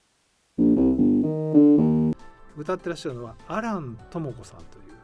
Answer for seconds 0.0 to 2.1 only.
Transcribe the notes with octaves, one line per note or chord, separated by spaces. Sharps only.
A#1
C2
G1
D#3
D3
D#2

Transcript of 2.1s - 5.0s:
歌ってらっしゃるのは亜蘭知子さんという